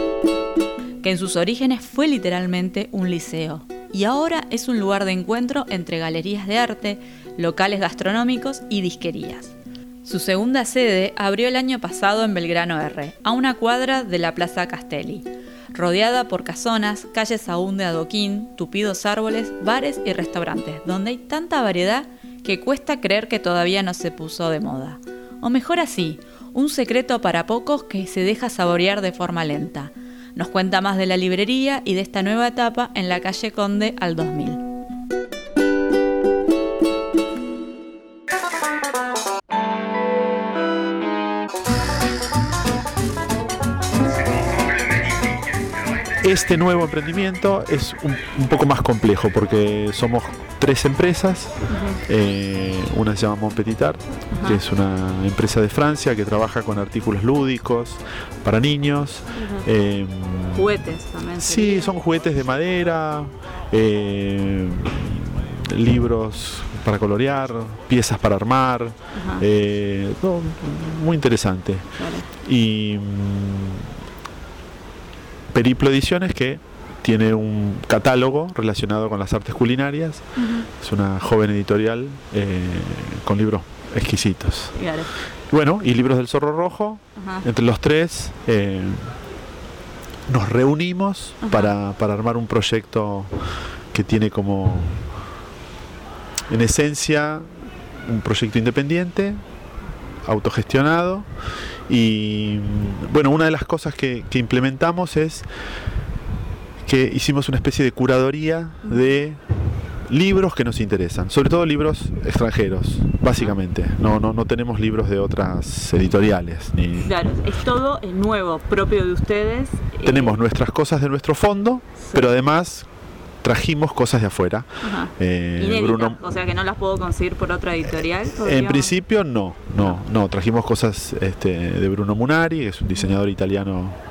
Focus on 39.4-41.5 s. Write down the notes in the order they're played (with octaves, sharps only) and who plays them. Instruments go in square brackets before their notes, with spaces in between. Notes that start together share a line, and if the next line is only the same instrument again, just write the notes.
[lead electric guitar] G2 G3 [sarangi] A3 [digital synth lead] A5
[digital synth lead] B4
[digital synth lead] E4 [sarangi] B4
[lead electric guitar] G#3 [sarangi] D#4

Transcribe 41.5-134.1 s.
Este nuevo emprendimiento es un, un poco más complejo porque somos tres empresas. Eh, una se llama Montpetitar, que es una empresa de Francia que trabaja con artículos lúdicos para niños. Eh, Juguetes también. Sí, son juguetes de madera, eh, libros para colorear, piezas para armar, eh, no, muy interesante. Claro. Y Periplo Ediciones que tiene un catálogo relacionado con las artes culinarias. Es una joven editorial eh, con libros exquisitos. Claro. Bueno, y libros del Zorro Rojo, Ajá. entre los tres eh, nos reunimos para, para armar un proyecto que tiene como, en esencia, un proyecto independiente, autogestionado. Y bueno, una de las cosas que, que implementamos es que hicimos una especie de curaduría de libros que nos interesan, sobre todo libros extranjeros, básicamente. No, no, no tenemos libros de otras editoriales. Ni, Claro, es todo nuevo, propio de ustedes. tenemos nuestras cosas de nuestro fondo, pero además trajimos cosas de afuera. Eh, Bruno, o sea que no las puedo conseguir por otra editorial. en podríamos- principio no, no, no. Trajimos cosas este, de Bruno Munari, que es un diseñador italiano